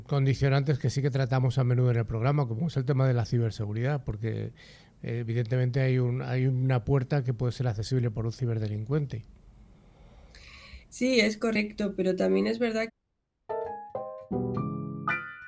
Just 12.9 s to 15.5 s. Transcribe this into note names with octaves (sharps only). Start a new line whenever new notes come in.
A4 A#4 D#5 E5 A5
G#5
C5 D#5 G5
B1 E2 B2 G3 B3
G#2 C#3 E3 D6
D#6 F6 F#6 A6 B6 D7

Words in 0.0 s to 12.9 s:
condicionantes que sí que tratamos a menudo en el programa, como es el tema de la ciberseguridad, porque evidentemente hay, un, hay una puerta que puede ser accesible por un ciberdelincuente. Sí, es correcto, pero también es verdad